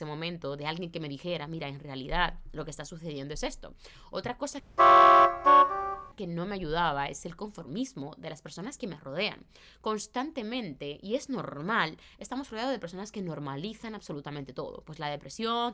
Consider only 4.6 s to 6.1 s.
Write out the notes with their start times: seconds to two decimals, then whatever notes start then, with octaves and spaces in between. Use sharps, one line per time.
4.79 F4 G4 C#5 E5
5.46 D4 F#4 C#5
5.70 G4